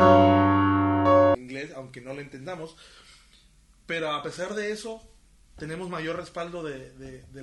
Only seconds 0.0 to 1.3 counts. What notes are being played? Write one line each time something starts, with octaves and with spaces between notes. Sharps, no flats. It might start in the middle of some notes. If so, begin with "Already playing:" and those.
Already playing: G2 F#3 C#5
C#5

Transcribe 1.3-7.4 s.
inglés, aunque no lo entendamos. Pero a pesar de eso, tenemos mayor respaldo de, de- de